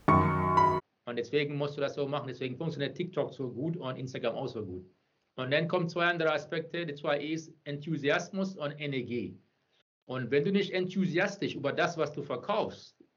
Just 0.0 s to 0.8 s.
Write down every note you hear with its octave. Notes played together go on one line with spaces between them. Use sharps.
F#2 D#3 F#3 C#6
B5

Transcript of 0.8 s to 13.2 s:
Und deswegen musst du das so machen. Deswegen funktioniert TikTok so gut und Instagram auch so gut. Und dann kommen zwei andere Aspekte. Die zwei E's, Enthusiasmus und Energie. Und wenn du nicht enthusiastisch über das, was du verkaufst,